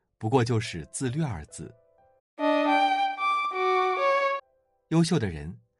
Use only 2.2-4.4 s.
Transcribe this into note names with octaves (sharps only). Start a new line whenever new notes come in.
D4 D#5
G5
D6
F#4 D6
C#5